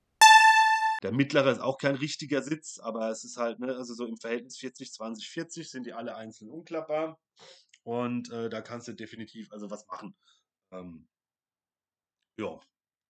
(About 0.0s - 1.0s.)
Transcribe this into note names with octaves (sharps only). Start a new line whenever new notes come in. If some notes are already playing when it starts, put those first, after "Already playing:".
A5